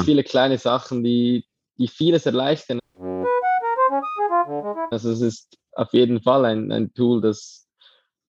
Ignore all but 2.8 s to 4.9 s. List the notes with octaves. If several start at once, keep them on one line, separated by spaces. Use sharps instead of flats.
F#2
B4
F#5
A#4
C5
C#4
D#6
G#4
F4
D3
G#3
E4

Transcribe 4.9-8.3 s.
Also es ist auf jeden Fall ein, ein Tool, das